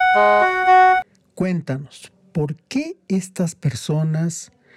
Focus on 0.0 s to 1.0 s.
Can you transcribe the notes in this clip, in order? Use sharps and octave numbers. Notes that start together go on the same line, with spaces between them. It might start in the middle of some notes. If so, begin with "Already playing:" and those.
Already playing: F#5
G#3
F#4
F#4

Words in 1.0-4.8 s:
cuéntanos, ¿por qué estas personas